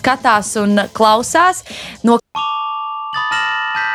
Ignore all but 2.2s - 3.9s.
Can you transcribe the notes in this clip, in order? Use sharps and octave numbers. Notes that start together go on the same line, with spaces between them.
A5 C#6 D6 F7
B5 D#6 A6 F#7
A5 B5 F6 A#6 E7 F#7
A5 G6 B6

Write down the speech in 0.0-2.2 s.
skatās un klausās, no